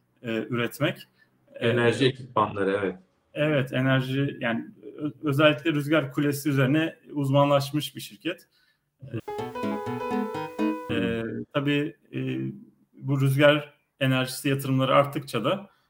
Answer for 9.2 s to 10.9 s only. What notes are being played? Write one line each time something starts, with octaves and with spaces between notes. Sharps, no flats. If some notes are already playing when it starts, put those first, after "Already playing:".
G#4
B2 A4
B4
G#3 C#4 E4
G#4
B2 A4
B4
G#3 B3 A4
D#3 B4
A3 D#4 B4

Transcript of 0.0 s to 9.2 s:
e, üretmek. Enerji ee, ekipmanları evet. Evet enerji yani özellikle rüzgar kulesi üzerine uzmanlaşmış bir şirket. Hmm.